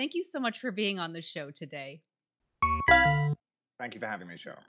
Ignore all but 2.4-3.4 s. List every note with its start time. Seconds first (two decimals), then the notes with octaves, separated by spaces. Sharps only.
2.62 D#2 C#6
2.88 C2 F5 B5 G#6
3.05 D3